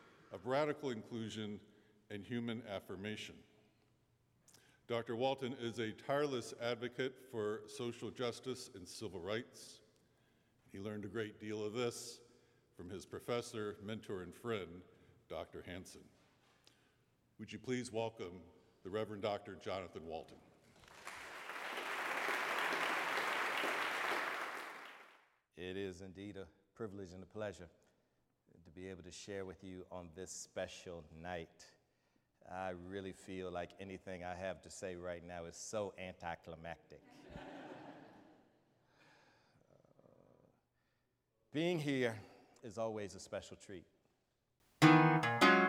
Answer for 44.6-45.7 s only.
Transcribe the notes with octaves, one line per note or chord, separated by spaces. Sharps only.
D#3 E3 B3
A#2
F#3 G#3 C#4 F4